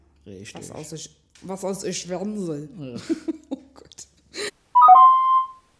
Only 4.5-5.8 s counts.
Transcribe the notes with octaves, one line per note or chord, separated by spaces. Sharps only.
B5
D#6
F#5
C6